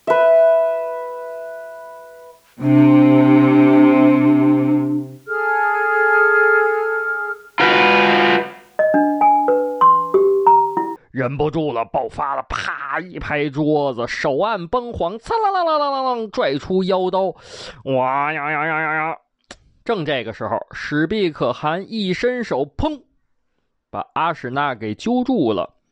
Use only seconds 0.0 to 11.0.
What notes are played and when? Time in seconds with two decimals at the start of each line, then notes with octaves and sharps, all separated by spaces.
0.07 B4 E5
2.61 C3 D4
5.27 G#4 A4 F6
7.60 F4 F#4 B4
8.79 D#5
8.94 D4
9.21 G#5
9.48 B4
9.81 C6
10.14 G4
10.47 A#5
10.77 E4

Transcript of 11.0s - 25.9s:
忍不住了，爆发了！啪一拍桌子，手按崩簧，刺啦啦啦啦啦啦，拽出腰刀，哇呀呀呀呀呀！正这个时候，史毕可汗一伸手，砰，把阿史那给揪住了。